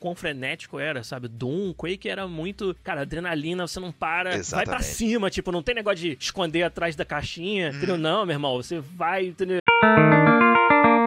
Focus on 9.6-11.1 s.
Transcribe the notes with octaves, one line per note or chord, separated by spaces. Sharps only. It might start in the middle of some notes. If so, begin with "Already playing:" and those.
A#4
A3
D#3
D4
A#3
F4
A#4
D4
A#3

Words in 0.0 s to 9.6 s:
quão frenético era, sabe? Doom, Quake era muito. Cara, adrenalina, você não para, Exatamente. vai para cima, tipo, não tem negócio de esconder atrás da caixinha, hum. entendeu? Não, meu irmão, você vai, entendeu?